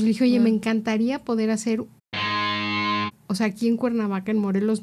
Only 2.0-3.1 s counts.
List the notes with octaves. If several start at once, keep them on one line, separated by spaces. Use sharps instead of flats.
G#2 G#3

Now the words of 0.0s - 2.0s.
le dije, oye, me encantaría poder hacer